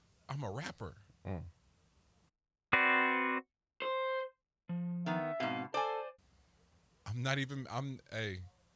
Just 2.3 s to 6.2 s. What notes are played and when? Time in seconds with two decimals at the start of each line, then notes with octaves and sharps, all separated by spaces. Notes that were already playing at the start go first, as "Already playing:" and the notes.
2.73 C4 F#4 B4 C5 D5
3.82 C5
4.69 F3
5.06 D#3 B3 E5
5.40 G#2 B2 C4 F5
5.74 A4 C5 D5 G#5